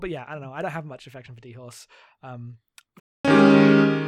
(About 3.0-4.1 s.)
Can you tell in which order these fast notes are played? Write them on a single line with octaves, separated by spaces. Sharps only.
C#4 D#3 G4 G#3